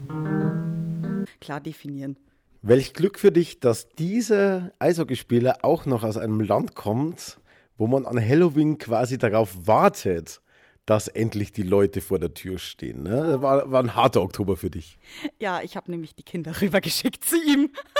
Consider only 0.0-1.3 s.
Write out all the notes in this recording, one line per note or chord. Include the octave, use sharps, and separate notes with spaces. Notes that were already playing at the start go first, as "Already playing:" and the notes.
Already playing: C#3
D#3
D#3 G3
E3 G#3
G3 A#3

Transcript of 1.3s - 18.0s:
klar definieren. Welch Glück für dich, dass dieser Eishockeyspieler auch noch aus einem Land kommt, wo man an Halloween quasi darauf wartet, dass endlich die Leute vor der Tür stehen. Ne? War, war ein harter Oktober für dich. Ja, ich habe nämlich die Kinder rübergeschickt zu ihm